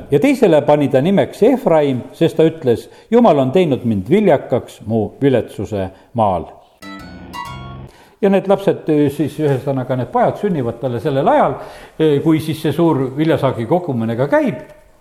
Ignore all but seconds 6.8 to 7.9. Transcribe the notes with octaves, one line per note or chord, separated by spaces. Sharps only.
G2 E5
B1 F2 F#5
A#5 B5 C#6
F1 C2 F5 C#6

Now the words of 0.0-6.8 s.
Ja teisele pani ta nimeks Efraim, sest ta ütles, jumal on teinud mind viljakaks mu viletsuse maal.